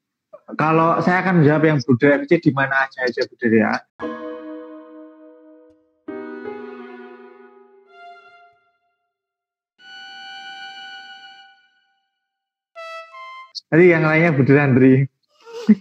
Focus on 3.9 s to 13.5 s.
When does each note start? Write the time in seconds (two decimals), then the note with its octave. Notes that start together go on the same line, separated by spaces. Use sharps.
4.00 D#4 B4 C6 C#6 G#6
6.08 B3 D#4 F#4 G4
6.45 G#4
7.90 F5
9.82 G5 F#6
12.76 E5
13.13 C6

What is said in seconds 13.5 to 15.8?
Nanti yang lainnya Budha Andri.